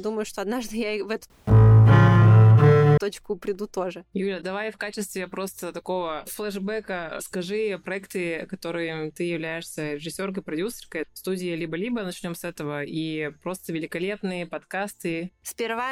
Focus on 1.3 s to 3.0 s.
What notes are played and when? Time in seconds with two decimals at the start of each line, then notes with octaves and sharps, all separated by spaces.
1.47 A1
1.86 C#3 F3
2.19 A2
2.58 D3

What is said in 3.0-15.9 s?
точку приду тоже. Юля, давай в качестве просто такого флешбека скажи проекты, которые ты являешься режиссеркой, продюсеркой студии «Либо-либо». Начнем с этого. И просто великолепные подкасты. Сперва